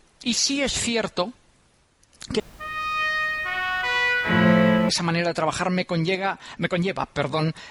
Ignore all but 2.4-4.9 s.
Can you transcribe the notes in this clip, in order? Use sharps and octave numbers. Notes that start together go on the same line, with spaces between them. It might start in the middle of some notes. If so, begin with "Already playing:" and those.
D#5
F#4
B4
A2 F3 E4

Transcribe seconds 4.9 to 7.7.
esa manera de trabajar me conlleva, me conlleva perdón,